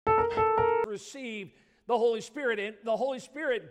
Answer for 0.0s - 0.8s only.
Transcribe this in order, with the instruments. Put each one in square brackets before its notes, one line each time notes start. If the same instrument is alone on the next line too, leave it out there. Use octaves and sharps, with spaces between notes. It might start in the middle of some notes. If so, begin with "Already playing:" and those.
[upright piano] A4
A#4
A4
A#4